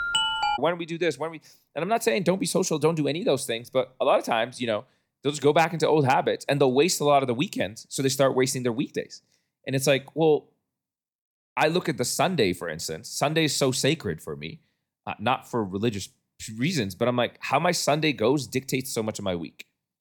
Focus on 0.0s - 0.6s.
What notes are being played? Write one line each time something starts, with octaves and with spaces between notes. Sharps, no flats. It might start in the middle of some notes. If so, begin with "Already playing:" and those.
Already playing: F6
A5 F#7
G#5